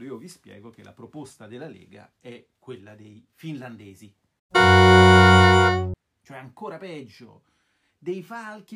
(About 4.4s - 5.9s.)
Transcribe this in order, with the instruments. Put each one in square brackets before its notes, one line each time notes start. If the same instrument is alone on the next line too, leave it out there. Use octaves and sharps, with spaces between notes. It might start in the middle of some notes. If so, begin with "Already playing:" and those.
[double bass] F#2 F#3 [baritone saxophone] F#4 [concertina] A#4 B4 F5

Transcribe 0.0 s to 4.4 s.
io vi spiego che la proposta della Lega è quella dei finlandesi,